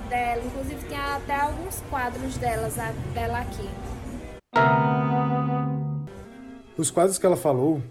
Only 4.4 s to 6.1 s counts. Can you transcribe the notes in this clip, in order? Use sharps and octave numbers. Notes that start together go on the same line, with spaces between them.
D2 C3 B3 A#4 E5 A#5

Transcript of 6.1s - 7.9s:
Os quadros que ela falou,